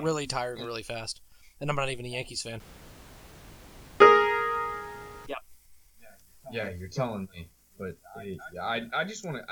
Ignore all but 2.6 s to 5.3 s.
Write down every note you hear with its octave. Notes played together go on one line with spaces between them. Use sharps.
G#4 A#4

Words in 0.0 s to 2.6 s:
really tired really fast, and I'm not even a Yankees fan.